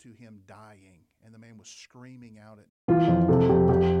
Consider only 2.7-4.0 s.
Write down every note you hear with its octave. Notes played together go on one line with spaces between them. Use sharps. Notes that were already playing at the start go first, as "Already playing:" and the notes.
E3 F4
F2
C3 A4
F2 G4
F2 G4